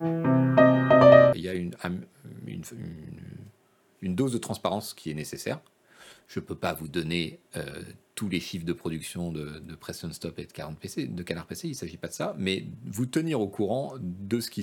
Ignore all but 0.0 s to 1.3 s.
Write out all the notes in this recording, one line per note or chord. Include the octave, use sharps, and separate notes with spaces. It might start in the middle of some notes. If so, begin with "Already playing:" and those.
Already playing: E3
C3
C3 D#5
C3 D#5
D5
D#5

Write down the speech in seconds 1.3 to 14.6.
il y a une, dose de transparence qui est nécessaire. Je ne peux pas vous donner euh, tous les chiffres de production de, de Preston Stop et de, 40 PC, de Canard PC, il ne s'agit pas de ça, mais vous tenir au courant de ce qui